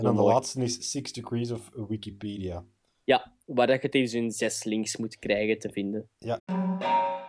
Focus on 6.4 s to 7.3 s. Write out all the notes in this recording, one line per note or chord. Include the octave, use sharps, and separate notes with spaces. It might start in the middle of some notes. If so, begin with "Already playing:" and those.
F#3 G3
C#5 D#5 E5 F#5 G5 A#5